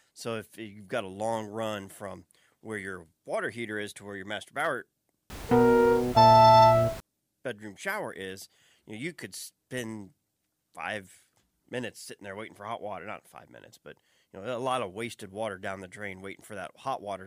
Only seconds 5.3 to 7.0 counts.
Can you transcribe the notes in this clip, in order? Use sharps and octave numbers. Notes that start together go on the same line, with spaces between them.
B2 A#4
A#2 E5 A5